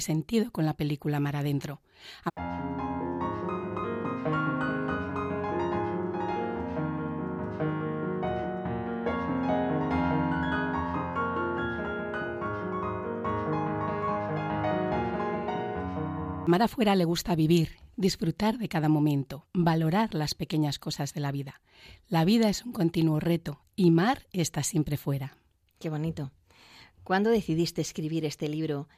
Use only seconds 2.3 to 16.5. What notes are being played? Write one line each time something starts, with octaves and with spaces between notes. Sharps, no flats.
F2 F5 G#5
C#3
F2 G#5 C6
F3
G#2 A#5 C#6
F#3
C6 D#6
G#2
C6 D#6
A#3
C3 C6 D#6
D#3
C#6 F6
C3
D#6 F#6
G#3
F#2 D#6 F#6
C#3
C6 D#6
G#3
G#5 C6
F3
A#5
G#2 G#5 C6
F#3
G#2 G#5
A#5
F5 G#5
A#3
F2
D#3
A#3
F#3
G#2
D#3
A#3
F#3
A#2 D#5 F#5
F#3
A#2
A#3
F2 C#5 F5
C3
G#5
G#3 D#5 F#5
D#3
A#5
F2 F5 G#5
D#3
F2 F#6
G#6
G#3 D#6 F#6
F2 A#5 C#6
C3 C6 D#6
A#3 C#6 F6
F3 C#6 F6
A#2 F6 G#6
G#3
F6 G#6
G#3
D#6 F#6
A#2
G#2 C#6 F6
F#3
C#6
G#2 C6 D#6
A#3
G#2 A#5 C#6
D#3
G#5 C6
G#2
A#5 C#6
G#3
C#6
G#2 G#5 C6
D#3
F5 G#5
G#2
D#5 F#5
F#3
A#2 F5 G#5
G#3
G#5 C6
G#3
F#5 A#5
A#2
F#2
D#3
F#2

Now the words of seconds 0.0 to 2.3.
sentido con la película Mar adentro. A